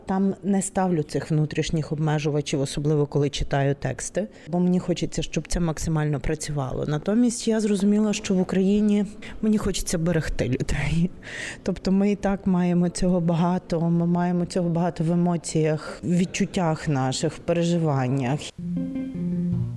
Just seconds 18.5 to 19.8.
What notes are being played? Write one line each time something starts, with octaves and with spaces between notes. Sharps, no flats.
F3
C4
C4
F3
F3
A#2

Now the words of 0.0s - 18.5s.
там не ставлю цих внутрішніх обмежувачів, особливо коли читаю тексти, бо мені хочеться, щоб це максимально працювало. Натомість я зрозуміла, що в Україні мені хочеться берегти людей. Тобто, ми і так маємо цього багато. Ми маємо цього багато в емоціях, в відчуттях наших, в переживаннях.